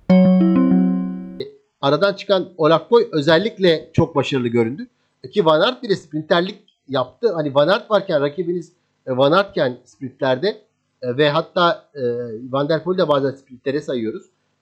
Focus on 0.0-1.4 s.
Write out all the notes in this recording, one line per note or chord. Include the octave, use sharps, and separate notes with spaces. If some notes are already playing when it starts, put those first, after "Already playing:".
F#3 C#5
F#3
E4
C4
F#3